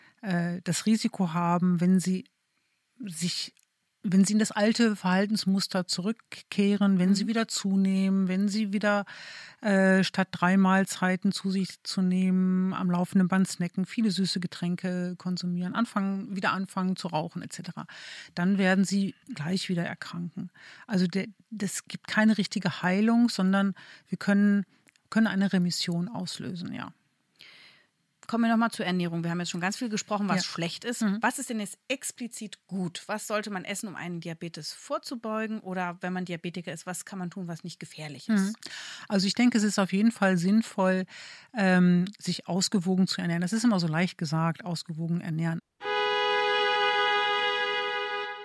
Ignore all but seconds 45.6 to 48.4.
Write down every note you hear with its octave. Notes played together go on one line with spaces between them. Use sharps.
G#4 B4